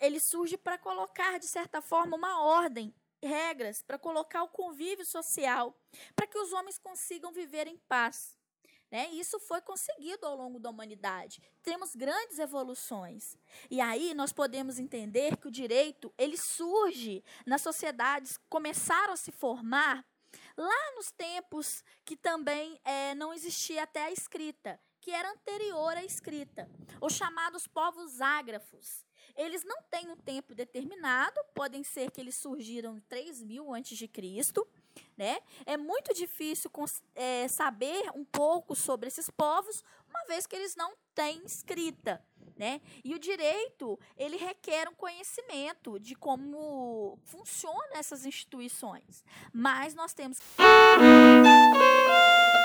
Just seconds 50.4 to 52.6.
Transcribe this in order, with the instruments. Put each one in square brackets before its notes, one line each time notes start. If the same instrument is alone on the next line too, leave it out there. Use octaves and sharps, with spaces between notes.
[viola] F#4 A4
B3 D#4
A5
C5 C#5
F5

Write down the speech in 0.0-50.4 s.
ele surge para colocar de certa forma uma ordem, regras para colocar o convívio social, para que os homens consigam viver em paz. Né? Isso foi conseguido ao longo da humanidade. Temos grandes evoluções. E aí nós podemos entender que o direito ele surge nas sociedades, começaram a se formar lá nos tempos que também é, não existia até a escrita, que era anterior à escrita, os chamados povos ágrafos. Eles não têm um tempo determinado, podem ser que eles surgiram em 3 mil antes de Cristo, né? É muito difícil é, saber um pouco sobre esses povos, uma vez que eles não têm escrita. Né? E o direito, ele requer um conhecimento de como funcionam essas instituições. Mas nós temos